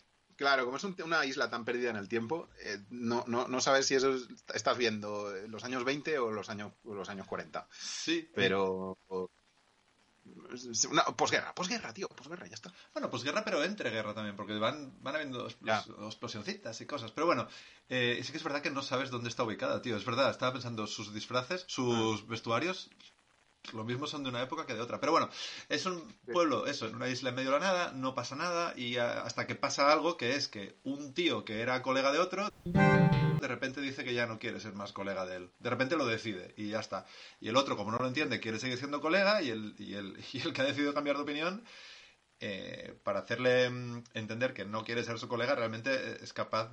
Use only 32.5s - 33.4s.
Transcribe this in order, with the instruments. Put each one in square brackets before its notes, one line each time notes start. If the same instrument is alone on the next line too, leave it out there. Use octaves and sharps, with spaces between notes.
[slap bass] F3
[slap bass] D#3 G3 [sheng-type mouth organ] D4 G4 C5 G5
[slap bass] D3 F3
C3 D#3